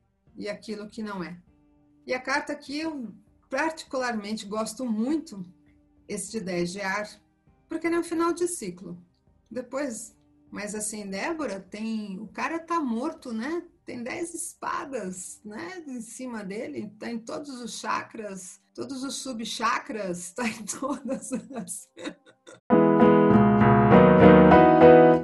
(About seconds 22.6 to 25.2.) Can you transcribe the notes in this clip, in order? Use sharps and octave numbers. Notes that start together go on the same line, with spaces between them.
E3 G#3 B3
E3 G#3 B3
C#2 B2 G#3
C#2 B2 G#3
D#2 D#3 F#3 B3 D#4
D#2 D#3 F#3 B3 D#4
E3 B3 D#4 F#4 B4
E3 B3 D#4 F#4 B4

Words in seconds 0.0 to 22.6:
e aquilo que não é. E a carta que eu particularmente gosto muito, esse de 10 de ar, porque ele é um final de ciclo. Depois mas assim, Débora, tem. O cara tá morto, né? Tem dez espadas, né? Em cima dele, tá em todos os chakras, todos os subchakras, tá em todas as.